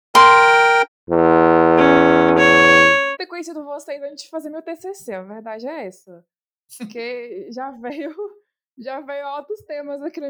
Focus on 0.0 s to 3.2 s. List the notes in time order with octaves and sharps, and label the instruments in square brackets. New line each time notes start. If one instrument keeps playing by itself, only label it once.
[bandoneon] A#4 G5 [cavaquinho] C6
[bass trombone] E2
[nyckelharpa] C#4
C#5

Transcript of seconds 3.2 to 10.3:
ter conhecido vocês antes de fazer meu TCC, a verdade é essa. Porque já veio, já veio altos temas aqui na